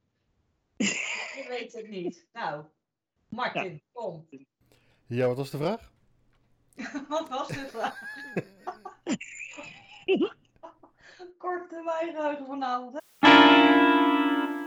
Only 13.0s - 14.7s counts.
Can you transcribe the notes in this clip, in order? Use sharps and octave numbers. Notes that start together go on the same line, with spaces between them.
C#4 D4 E4 F4 A#4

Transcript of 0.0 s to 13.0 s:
Je weet het niet. Nou, Martin, kom. Ja, wat was de vraag? Wat was de vraag? Korte geheugen vanavond, hè?